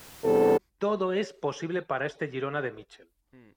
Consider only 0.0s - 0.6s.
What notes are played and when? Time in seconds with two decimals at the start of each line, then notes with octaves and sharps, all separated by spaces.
0.24 E2 C3 G3 B3 D4 A4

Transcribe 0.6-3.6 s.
todo es posible para este Girona de Mitchell. Hmm.